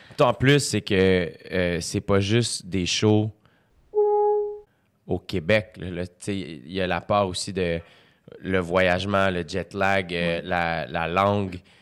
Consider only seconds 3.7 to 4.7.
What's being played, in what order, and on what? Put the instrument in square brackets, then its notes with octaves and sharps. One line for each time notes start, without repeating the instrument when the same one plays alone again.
[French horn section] G#4